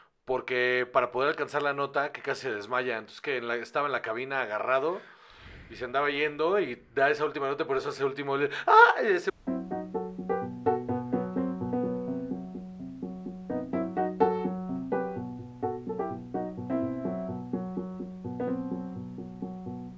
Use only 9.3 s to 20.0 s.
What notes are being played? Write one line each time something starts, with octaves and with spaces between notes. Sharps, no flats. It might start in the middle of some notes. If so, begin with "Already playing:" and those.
F#3 C4 E4
F#3 D#4 F#4
F#3 F#4 A4
F#3
G4 B4
B2
B2 F#4 A4
B2 B3
F#3 B3
F#3 C4
B2
B3
F#3
C3
F#3
F#3
C3
F#3
F#3
C3 B3 D#4
F#3 C4 E4
F#3 D#4 F#4
F#3 F#4 A4
F#3
C3
F#3 G4 B4
B2
B2
B2 F#4 A4
F#3 A4
E4 G4
B2
F#3 D#4 F#4
B2
C4 E4
B2
F#3
B2
F#3
F#3
F#3
B2
B3
F#3 C4
F#3
B2
F#3
F#3
B2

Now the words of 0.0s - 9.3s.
porque para poder alcanzar la nota, que casi se desmaya. Entonces que en la- estaba en la cabina agarrado y se andaba yendo y da esa última nota, por eso ese último, ah, ese